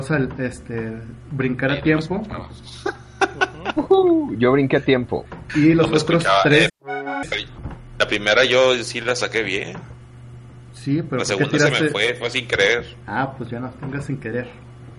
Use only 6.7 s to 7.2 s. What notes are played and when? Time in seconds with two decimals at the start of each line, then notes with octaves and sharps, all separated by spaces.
6.82 C#3
6.88 F#5
7.06 C#4 F#5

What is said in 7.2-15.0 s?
eh, pero la primera yo sí la saqué bien. Sí, pero la ¿por qué segunda se me fue, fue sin querer. Ah, pues ya no, tengas sin querer.